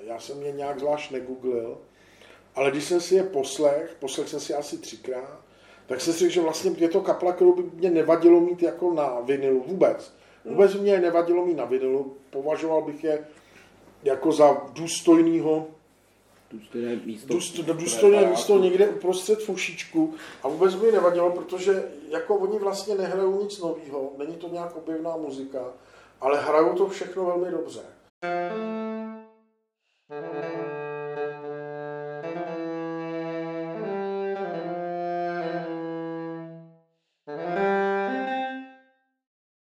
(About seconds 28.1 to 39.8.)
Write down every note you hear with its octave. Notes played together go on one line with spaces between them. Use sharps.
F3
A3
D3
E3
D3
E3
D3
D3
D3
E3
F3
E3
A3
G3
G3
F3
E3
F3
E3
F3
E3
D3
E3
F3
G3
C4
C4